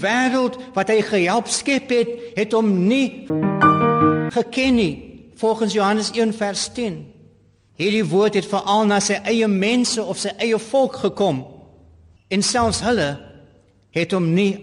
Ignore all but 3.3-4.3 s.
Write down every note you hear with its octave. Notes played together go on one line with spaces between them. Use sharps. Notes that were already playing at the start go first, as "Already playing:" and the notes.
Already playing: D#3
G3
D#3 D6 F#6
A#3
D#3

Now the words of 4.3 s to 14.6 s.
geken nie volgens Johannes 1 vers 10. Hierdie woord het veral na sy eie mense of sy eie volk gekom. En selfs hulle het hom nie